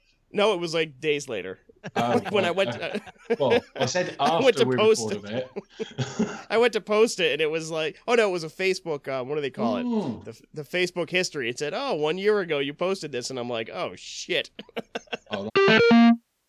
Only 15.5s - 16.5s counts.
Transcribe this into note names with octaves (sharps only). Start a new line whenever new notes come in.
G4
A3
A#4
A#3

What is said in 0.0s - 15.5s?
No, it was like days later. Uh, when I went uh, to, well, I said I after went to we post recorded it. I went to post it and it was like, oh no, it was a Facebook. Um, what do they call it? Mm. The the Facebook history. It said, oh, one year ago you posted this, and I'm like, oh shit. Oh,